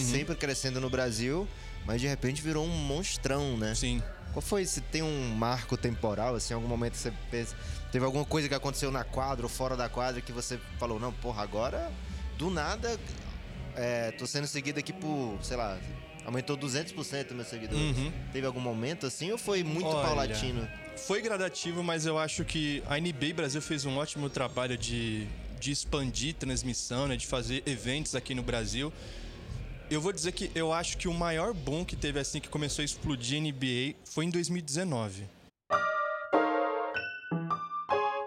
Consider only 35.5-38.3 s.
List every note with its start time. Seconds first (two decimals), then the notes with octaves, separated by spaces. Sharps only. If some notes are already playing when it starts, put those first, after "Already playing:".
35.70 D5 D#5 D6 F6
36.33 D#4 A4 A#4 C5 C#5 F5
36.94 F#6 E7
37.31 E3
37.50 D6
37.89 G#4 C#5 G#5 C6